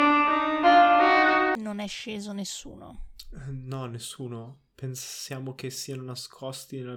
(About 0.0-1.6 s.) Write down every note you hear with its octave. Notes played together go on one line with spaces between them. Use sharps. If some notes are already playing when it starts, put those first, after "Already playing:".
Already playing: D4
D#4
D4 F4
D#4 F#4